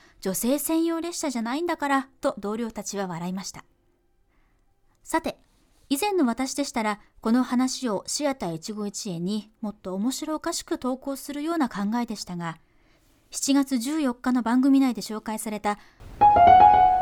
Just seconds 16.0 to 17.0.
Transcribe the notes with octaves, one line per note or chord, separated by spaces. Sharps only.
G#5
F5
F#5
G#5
F#5